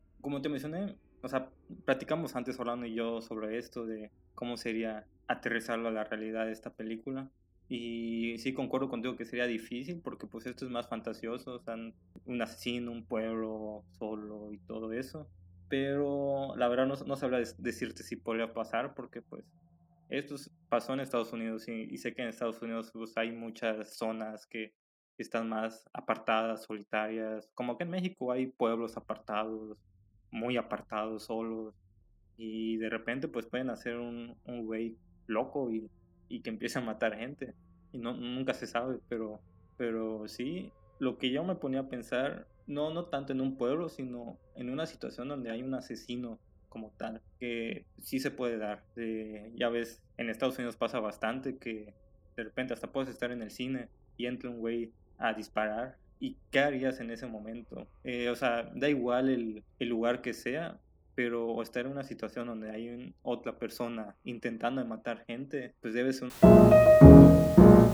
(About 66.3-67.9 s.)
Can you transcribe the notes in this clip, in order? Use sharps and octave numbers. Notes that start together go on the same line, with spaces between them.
B1 A#2 G#3 E5
D#5
D#5
D#5
E1 E2 C#3 E3
B1 A#2 G#3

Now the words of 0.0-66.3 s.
como te mencioné, o sea, platicamos antes Orlando y yo sobre esto de cómo sería aterrizarlo a la realidad de esta película. Y sí concuerdo contigo que sería difícil porque pues esto es más fantasioso, o sea, un asesino, un pueblo solo y todo eso. Pero la verdad no, no sabría decirte si podría pasar porque pues esto pasó en Estados Unidos y, y sé que en Estados Unidos pues, hay muchas zonas que están más apartadas, solitarias. Como que en México hay pueblos apartados, muy apartados, solos. Y de repente pues pueden hacer un, un güey loco y, y, que empiece a matar gente. Y no, nunca se sabe, pero, pero sí, lo que yo me ponía a pensar, no, no tanto en un pueblo, sino en una situación donde hay un asesino como tal, que sí se puede dar. ya ves, en Estados Unidos pasa bastante que de repente hasta puedes estar en el cine y entra un güey a disparar. ¿Y qué harías en ese momento? Eh, o sea, da igual el, el, lugar que sea, pero estar en una situación donde hay otra persona intentando matar gente, pues debe ser